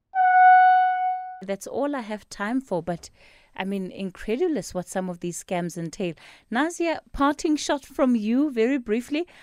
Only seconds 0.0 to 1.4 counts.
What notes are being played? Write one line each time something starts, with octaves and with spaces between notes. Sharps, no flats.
F#5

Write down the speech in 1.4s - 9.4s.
That's all I have time for. But I mean, incredulous what some of these scams entail. Nazia, parting shot from you, very briefly,